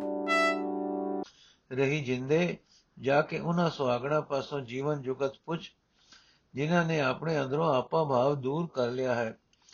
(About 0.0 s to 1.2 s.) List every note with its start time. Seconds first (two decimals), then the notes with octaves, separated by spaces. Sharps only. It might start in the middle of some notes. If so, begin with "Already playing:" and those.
Already playing: A2 G3 D4 F#4
0.28 E5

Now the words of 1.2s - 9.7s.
ਰਹੀ ਜਿੰਦੇ, ਜਾ ਕੇ ਉਹਨਾਂ ਸੁਹਾਗਣਾ ਪਾਸੋਂ ਜੀਵਨ ਜੁਗਤ ਪੁੱਛ, ਜਿਨ੍ਹਾਂ ਨੇ ਆਪਣੇ ਅੰਦਰੋਂ ਆਪਾ ਭਾਵ ਦੂਰ ਕਰ ਲਿਆ ਹੈ।